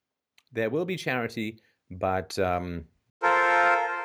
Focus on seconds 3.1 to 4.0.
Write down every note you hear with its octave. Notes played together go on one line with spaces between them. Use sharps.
F4 A4 A#4 C5